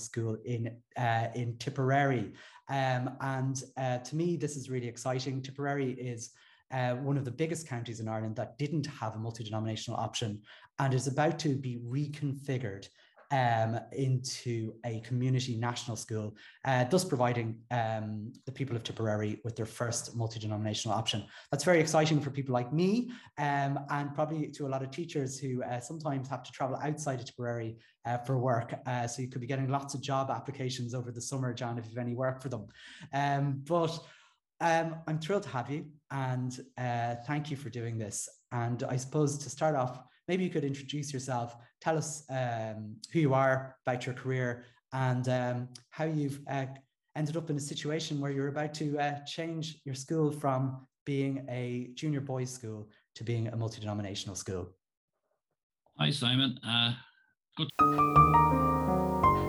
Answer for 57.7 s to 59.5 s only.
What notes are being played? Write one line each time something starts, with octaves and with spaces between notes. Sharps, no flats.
D3 D#6
D6
D#2 D6
A#5
C4
F#3
F#1 C6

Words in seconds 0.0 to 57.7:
school in uh, in Tipperary. Um, and uh, to me, this is really exciting. Tipperary is uh, one of the biggest counties in Ireland that didn't have a multi-denominational option and is about to be reconfigured um, into a community national school, uh, thus providing um, the people of Tipperary with their first multi denominational option. That's very exciting for people like me um, and probably to a lot of teachers who uh, sometimes have to travel outside of Tipperary uh, for work. Uh, so you could be getting lots of job applications over the summer, John, if you have any work for them. Um, but um, I'm thrilled to have you and uh, thank you for doing this. And I suppose to start off, maybe you could introduce yourself, tell us um, who you are, about your career, and um, how you've uh, ended up in a situation where you're about to uh, change your school from being a junior boys' school to being a multi denominational school. Hi, Simon. Uh, good